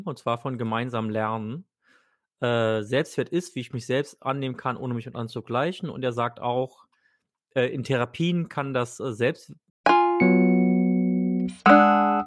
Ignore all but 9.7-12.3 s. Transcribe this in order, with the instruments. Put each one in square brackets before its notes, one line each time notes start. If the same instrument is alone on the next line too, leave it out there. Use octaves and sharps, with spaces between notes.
[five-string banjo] F4 G#5
[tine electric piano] F#3 B3 C#7
[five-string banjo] G#3 D4 [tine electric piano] F#5 D#6 E6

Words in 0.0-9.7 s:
und zwar von gemeinsam Lernen. Äh, Selbstwert ist, wie ich mich selbst annehmen kann, ohne mich und anzugleichen. Und er sagt auch, äh, in Therapien kann das äh, selbst,